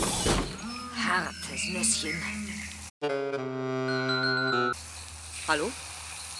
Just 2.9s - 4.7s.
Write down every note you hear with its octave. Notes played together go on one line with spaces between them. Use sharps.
D3
C#3
C#3
C3
F#6
F6
F6
F#6
F6
F6
B2 E6